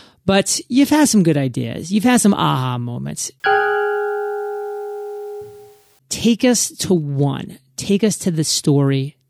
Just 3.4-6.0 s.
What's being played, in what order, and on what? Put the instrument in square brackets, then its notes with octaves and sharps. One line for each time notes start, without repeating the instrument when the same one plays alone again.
[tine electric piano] G#4 G5 F6 F#6 G#6